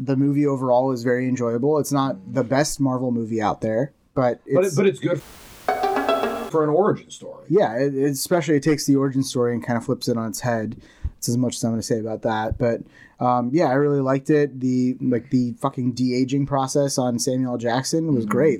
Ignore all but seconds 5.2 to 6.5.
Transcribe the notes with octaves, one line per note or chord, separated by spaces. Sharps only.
F#5
G4
C#4
E5
A#3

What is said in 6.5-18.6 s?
for an origin story. yeah, it, it- especially it takes the origin story and kind of flips it on its head. It's as much as I'm going to say about that. But um, yeah, I really liked it. The like the fucking de aging process on Samuel L. Jackson was great.